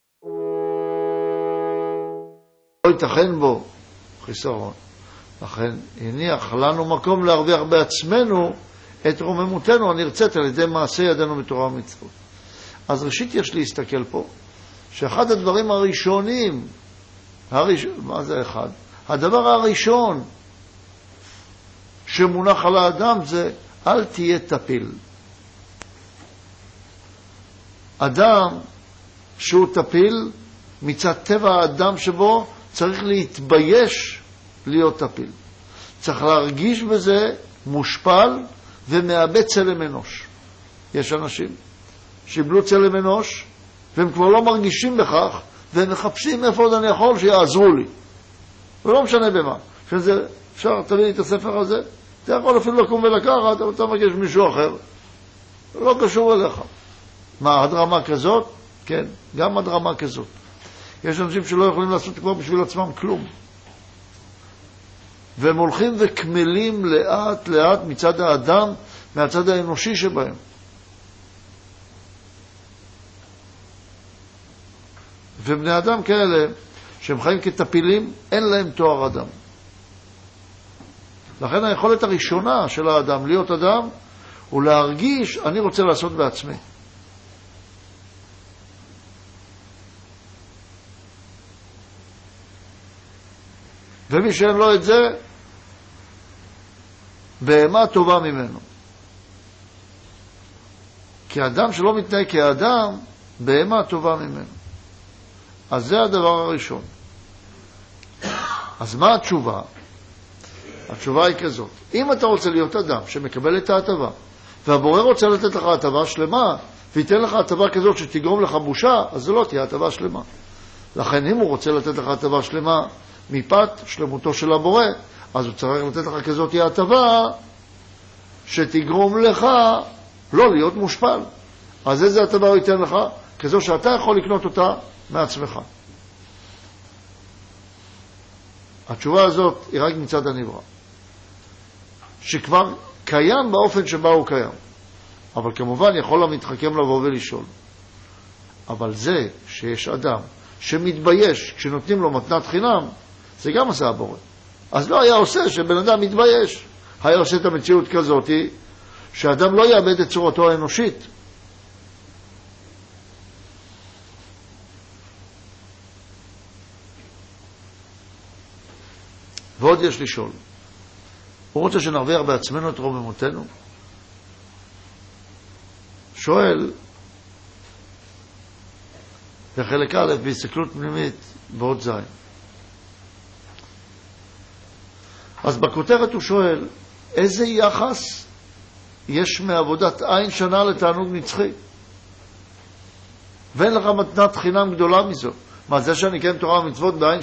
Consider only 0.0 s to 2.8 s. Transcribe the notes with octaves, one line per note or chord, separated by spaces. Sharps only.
E3 G#4